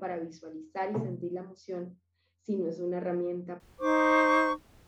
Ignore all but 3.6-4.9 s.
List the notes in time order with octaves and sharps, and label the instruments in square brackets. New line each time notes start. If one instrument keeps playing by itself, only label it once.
[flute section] D#4 C5 C#6 D6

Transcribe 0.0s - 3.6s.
para visualizar y sentir la emoción, sino es una herramienta